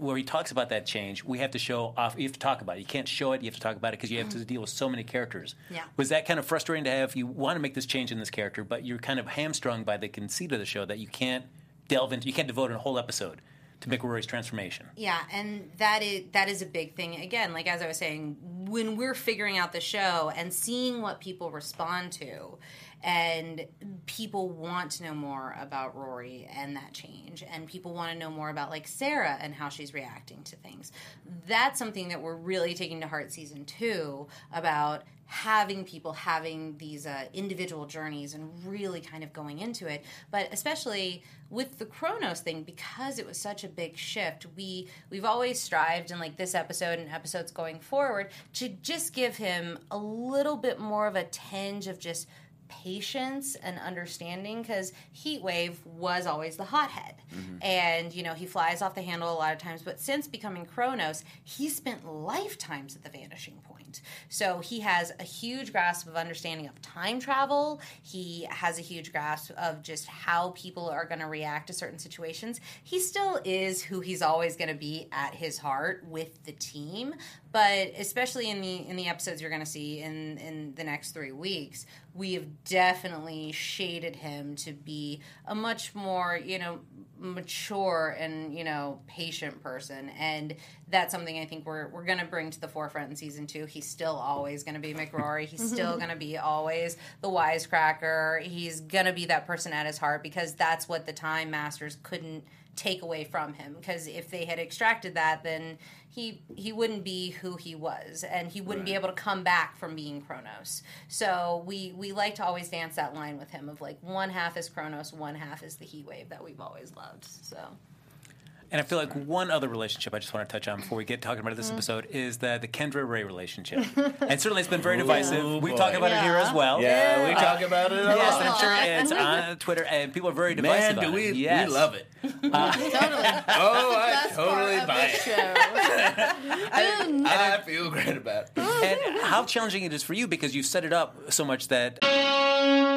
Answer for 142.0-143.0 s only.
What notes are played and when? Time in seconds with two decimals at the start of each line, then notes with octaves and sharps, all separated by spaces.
142.03 C#4 C#5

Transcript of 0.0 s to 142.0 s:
Where he talks about that change, we have to show off. You have to talk about it. You can't show it. You have to talk about it because you have to mm-hmm. deal with so many characters. Yeah. Was that kind of frustrating to have? You want to make this change in this character, but you're kind of hamstrung by the conceit of the show that you can't delve into. You can't devote a whole episode to Mick Rory's transformation. Yeah, and that is that is a big thing. Again, like as I was saying, when we're figuring out the show and seeing what people respond to, and people want to know more about Rory and that change, and people want to know more about like Sarah and how she's reacting to things. That's something that we're really taking to heart season two about having people having these uh, individual journeys and really kind of going into it but especially with the chronos thing because it was such a big shift we we've always strived in like this episode and episodes going forward to just give him a little bit more of a tinge of just patience and understanding because Heatwave was always the hothead. Mm-hmm. And, you know, he flies off the handle a lot of times, but since becoming Chronos, he spent lifetimes at the vanishing point. So he has a huge grasp of understanding of time travel. He has a huge grasp of just how people are going to react to certain situations. He still is who he's always going to be at his heart with the team, but especially in the in the episodes you're going to see in in the next 3 weeks, we have definitely shaded him to be a much more, you know, mature and, you know, patient person and that's something I think we're we're going to bring to the forefront in season 2. He's still always going to be Mick Rory. He's still going to be always the wisecracker. He's going to be that person at his heart because that's what the time masters couldn't take away from him because if they had extracted that then he he wouldn't be who he was and he wouldn't be able to come back from being Chronos. So we we like to always dance that line with him of like one half is Chronos, one half is the heat wave that we've always loved. So And I feel like one other relationship I just want to touch on before we get talking about this Mm-hmm. episode is the the Kendra Ray relationship. and certainly it's been very divisive. we boy. talk about it here as well. Yeah, we talk about it a Yes, lot. and I'm sure it's on Twitter, and people are very divisive. Man, do we, it. Yes. we love it. totally. Oh, I totally part of buy the it. show. I feel great about it. and how challenging it is for you because you've set it up so much that